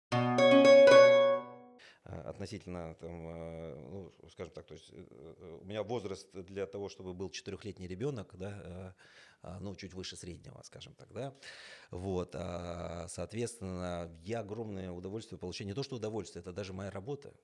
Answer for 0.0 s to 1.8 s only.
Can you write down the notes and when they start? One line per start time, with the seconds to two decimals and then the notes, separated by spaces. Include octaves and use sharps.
0.12 B2
0.38 C#5
0.51 C#4
0.65 C#5
0.87 B4
0.91 B2 C#5